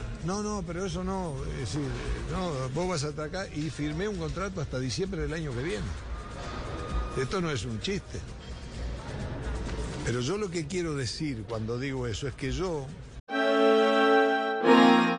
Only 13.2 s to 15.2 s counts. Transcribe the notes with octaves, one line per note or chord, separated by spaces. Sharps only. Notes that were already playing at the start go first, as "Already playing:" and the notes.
A3 C#4 E5 G5
D#3 F3 A#3 C4 G#5 A#5